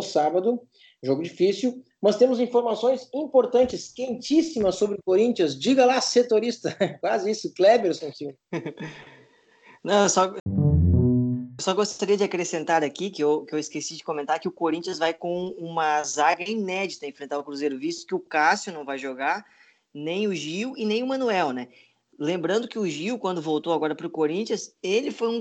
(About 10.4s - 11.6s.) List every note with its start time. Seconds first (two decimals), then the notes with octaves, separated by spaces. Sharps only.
10.46 G2
10.58 D3
10.70 E2
10.82 F2
10.94 B2